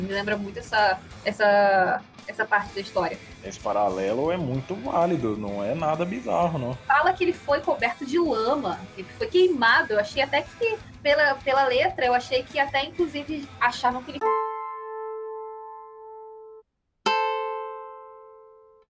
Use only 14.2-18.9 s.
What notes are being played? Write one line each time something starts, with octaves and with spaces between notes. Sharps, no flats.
A4 C6
A4 C5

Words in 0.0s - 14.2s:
Me lembra muito essa, essa, essa parte da história. Esse paralelo é muito válido, não é nada bizarro, não. Fala que ele foi coberto de lama, ele foi queimado. Eu achei até que, pela, pela letra, eu achei que até inclusive achavam que ele